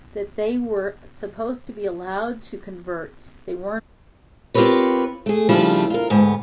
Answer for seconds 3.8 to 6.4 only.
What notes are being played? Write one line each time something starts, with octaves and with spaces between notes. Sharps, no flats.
C4 F4 G4 A#4 B4 C#5
A3 G#4
C#3 F3 G3 D4 E4 F4
F4 A#4
D2 G#2 B3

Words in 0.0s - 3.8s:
that they were supposed to be allowed to convert. They were